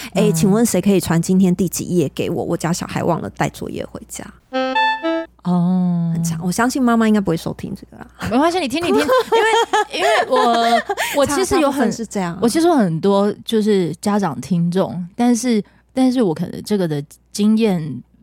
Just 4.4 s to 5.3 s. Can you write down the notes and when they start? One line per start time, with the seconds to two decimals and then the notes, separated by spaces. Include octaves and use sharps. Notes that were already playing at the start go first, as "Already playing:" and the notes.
4.53 C4
4.75 A5
5.03 E4